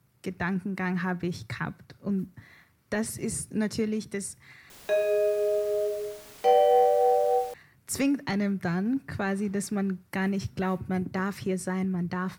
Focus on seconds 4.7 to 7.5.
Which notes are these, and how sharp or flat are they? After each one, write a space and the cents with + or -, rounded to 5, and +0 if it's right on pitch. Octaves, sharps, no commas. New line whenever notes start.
G#4 +0 D#5 +0
B4 -20 D5 +0 G5 -45